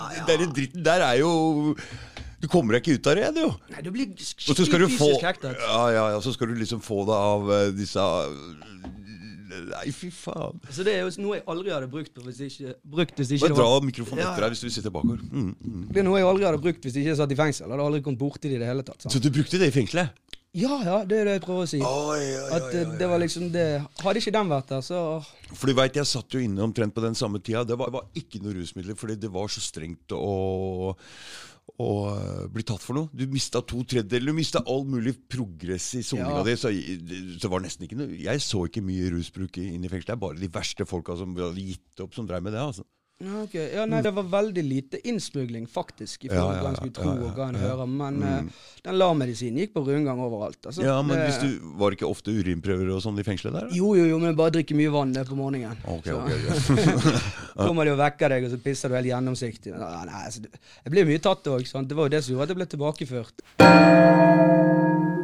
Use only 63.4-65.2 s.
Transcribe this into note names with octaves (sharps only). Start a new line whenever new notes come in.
D#3 F3 D4 C5 E5 A#5 G#6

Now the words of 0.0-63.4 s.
Den dritten der er jo Du kommer deg ikke ut av det, du. Nei, du blir Og skikkelig du få fysisk hektet. Ja, ja, ja, så skal du liksom få det av uh, disse Nei, fy faen. Så det er jo noe jeg aldri hadde brukt hvis ikke, brukt hvis ikke Bare dra var mikrofonen etter deg hvis du sitter bakover. Mm, mm. Det er noe jeg aldri hadde brukt hvis jeg ikke satt i fengsel. Jeg hadde aldri kommet borti det i det hele tatt. Sant? Så du brukte det i fengselet? Ja, ja, det er det jeg prøver å si. Oi, oi, At eh, det var liksom det Hadde ikke den vært der, så For du veit, jeg satt jo inne omtrent på den samme tida. Det var, var ikke noe rusmidler, fordi det var så strengt å, å eh, bli tatt for noe. Du mista to tredjedeler. Du mista all mulig progress i soninga Ja. di. Så, det- var det nesten ikke noe Jeg så ikke mye rusbruk inne i fengselet. Det er bare de verste folka som hadde gitt opp, som dreiv med det. altså. Ja, ok. ja, Nei, det var veldig lite innsmugling, faktisk, i forhold til hva en skulle tro og hva en. Mm. hører. Men eh, den LAR-medisinen gikk på rundgang overalt. Altså. Ja, men det, hvis du, Var det ikke ofte urinprøver og sånn i fengselet der? Jo, jo, jo, men bare drikke mye vann på morgenen. Okay, Så- okay, ok. kommer de og vekker deg, og så pisser du helt gjennomsiktig. Nei, nei, altså, jeg ble mye tatt òg. Det var jo det som gjorde at jeg ble tilbakeført.